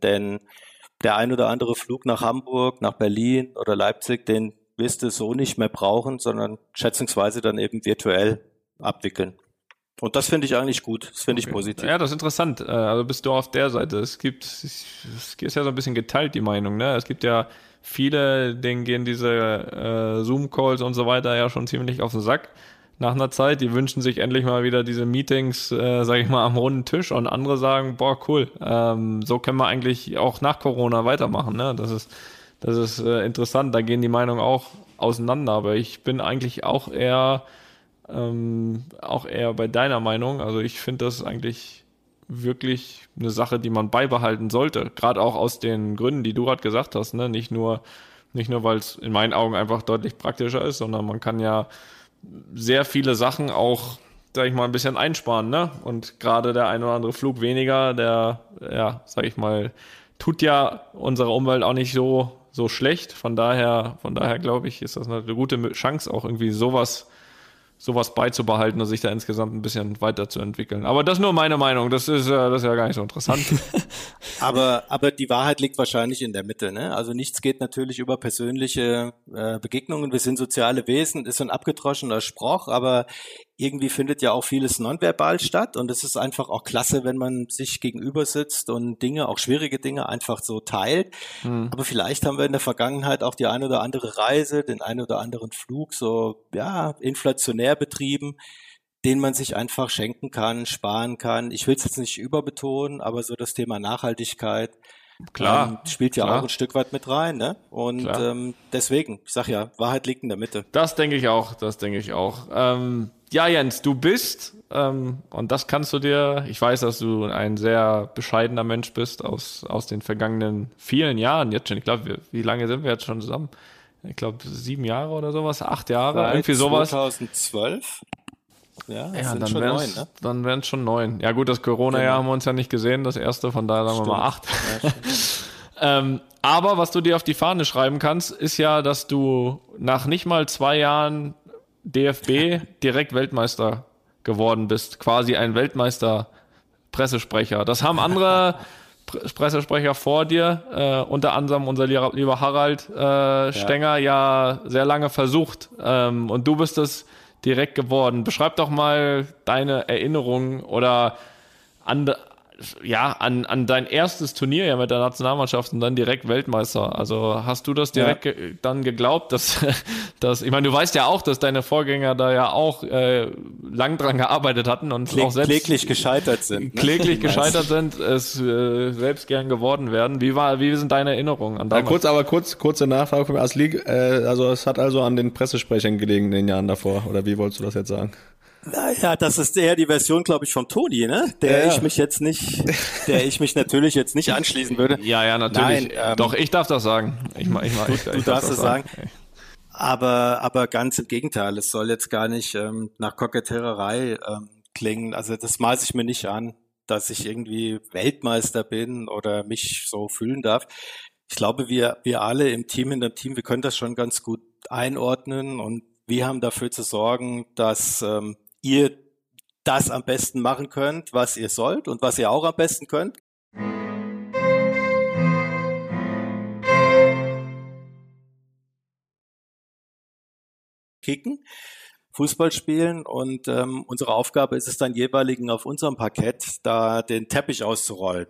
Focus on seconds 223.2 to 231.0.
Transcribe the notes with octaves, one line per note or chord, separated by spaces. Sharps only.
A2 G#3 B3
C3 F3 G#3 C5
C5
A2 E3 B3 C5
A2 F3 G#3 B3
C3 F3 A3 C5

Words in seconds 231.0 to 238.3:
kicken, Fußball spielen. Und ähm, unsere Aufgabe ist es dann jeweiligen auf unserem Parkett, da den Teppich auszurollen.